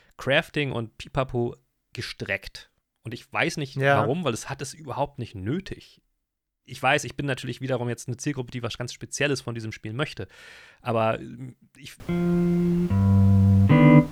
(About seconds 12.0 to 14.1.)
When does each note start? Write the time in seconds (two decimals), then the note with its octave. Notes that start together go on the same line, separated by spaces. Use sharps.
12.09 F3
12.90 G2
13.69 D3 D#3 B3 D4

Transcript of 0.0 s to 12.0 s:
Crafting und Pipapo gestreckt. Und ich weiß nicht ja. warum, weil es hat es überhaupt nicht nötig ich weiß, ich bin natürlich wiederum jetzt eine Zielgruppe, die was ganz Spezielles von diesem Spiel möchte. Aber äh, ich,